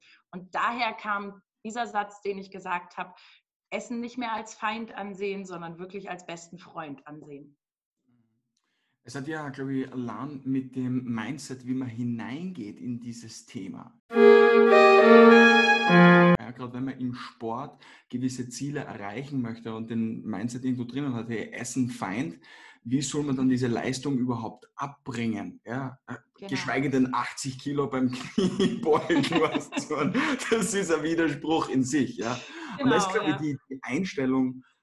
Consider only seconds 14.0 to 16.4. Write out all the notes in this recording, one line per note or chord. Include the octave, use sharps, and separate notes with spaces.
A#3 G#4
G4 D#5
A#3 A4
G#5
F3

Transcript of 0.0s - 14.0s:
Und daher kam dieser Satz, den ich gesagt habe, Essen nicht mehr als Feind ansehen, sondern wirklich als besten Freund ansehen. Es hat ja, glaube ich, allein mit dem Mindset, wie man hineingeht in dieses Thema.